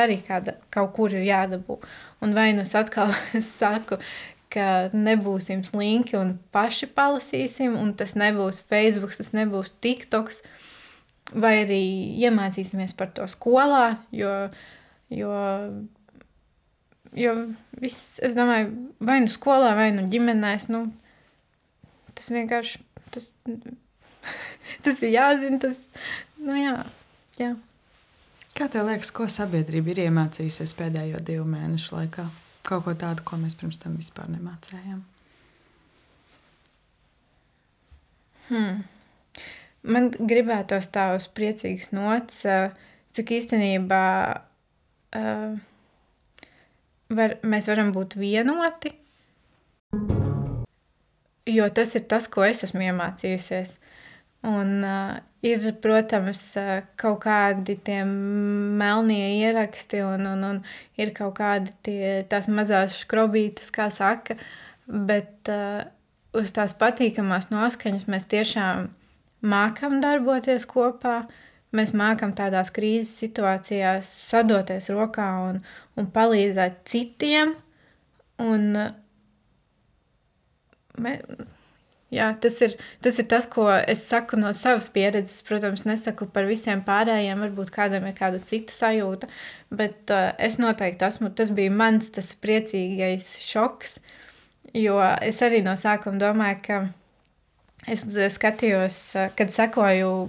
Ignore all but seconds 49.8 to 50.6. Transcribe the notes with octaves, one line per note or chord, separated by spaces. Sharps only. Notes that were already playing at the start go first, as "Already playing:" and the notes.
G#3
D2 G2 C#3 C#4
D2 G#2 C#3
D#1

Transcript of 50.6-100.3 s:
jo tas ir tas, ko es esmu iemācījusies. Un, uh, ir, protams, uh, kaut kādi tie melnie ieraksti, un, un, un ir kaut kādi tie, tās mazās skrobītes, kā saka, bet uh, uz tās patīkamās noskaņas mēs tiešām mākam darboties kopā. Mēs mākam tādās krīzes situācijās sadoties rokā un, un palīdzēt citiem. Un, uh, Jā, tas ir, tas ir tas, ko es saku no savas pieredzes. Protams, nesaku par visiem pārējiem, varbūt kādam ir kāda cita sajūta, bet uh, es noteikti esmu. Tas bija mans tas priecīgais šoks, Jo es arī no sākuma domāju, ka es skatījos, kad sekoju